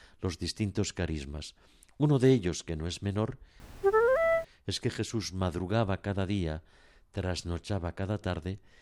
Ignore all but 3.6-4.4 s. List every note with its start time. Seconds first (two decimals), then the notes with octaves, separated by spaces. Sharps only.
3.84 G4
3.92 A4
4.00 A#4
4.08 C5
4.16 E5